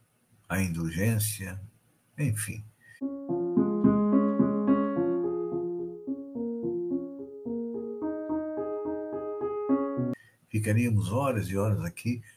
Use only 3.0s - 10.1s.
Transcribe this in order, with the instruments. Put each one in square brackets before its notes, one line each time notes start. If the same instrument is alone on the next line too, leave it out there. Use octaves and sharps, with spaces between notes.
[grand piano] C#4
F3
G#3
G#3
C#4
G#3
C#4
F3
G#4
F3
G#4
C#4
A#3
F3
C#4
G#4
A#3
G#4
D#4
D#4
G#4
D#4
G#4
G#4
C#4
B2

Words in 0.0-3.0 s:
a indulgência, enfim.